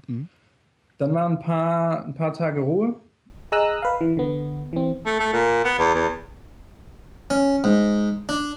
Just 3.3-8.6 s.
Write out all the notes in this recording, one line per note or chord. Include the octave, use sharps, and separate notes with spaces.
G#4 D#5 A#5 D#6 E6 F#6
B4 F5
E3
D3 B3
E3 C4
A3
A3
A#2
B3
E2
E2
C#4
G#2
D4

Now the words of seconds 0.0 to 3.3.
Mhm. Dann waren ein paar, ein paar Tage Ruhe